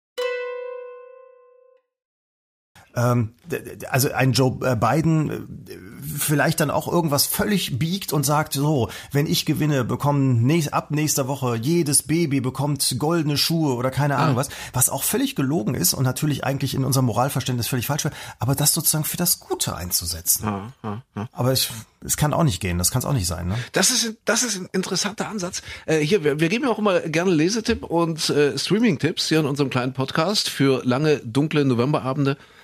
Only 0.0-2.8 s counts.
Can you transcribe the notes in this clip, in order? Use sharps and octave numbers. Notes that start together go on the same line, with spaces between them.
B4 C5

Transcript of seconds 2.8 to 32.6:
ähm, also ein Joe äh, Biden äh, vielleicht dann auch irgendwas völlig biegt und sagt so, wenn ich gewinne, bekommen nächst, ab nächster Woche jedes Baby bekommt goldene Schuhe oder keine Ahnung ah. was, was auch völlig gelogen ist und natürlich eigentlich in unserem Moralverständnis völlig falsch wäre, aber das sozusagen für das Gute einzusetzen. Ah, ah. aber ich, es kann auch nicht gehen, das kann es auch nicht sein. Ne? Das ist das ist ein interessanter Ansatz. Äh, hier, wir, wir geben ja auch immer gerne Lesetipp und äh, Streaming-Tipps hier in unserem kleinen Podcast für lange dunkle Novemberabende